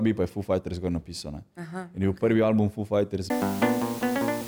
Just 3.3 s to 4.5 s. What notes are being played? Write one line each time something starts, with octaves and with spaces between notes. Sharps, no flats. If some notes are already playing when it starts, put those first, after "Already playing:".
Already playing: B3 D4
G2
A#2 B3 D4
A#2
A#2 B3
C#4
A#2
D4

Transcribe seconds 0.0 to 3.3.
bi pa je Foo Fighters gor napisal. ne. In je bil prvi album Foo Fighters,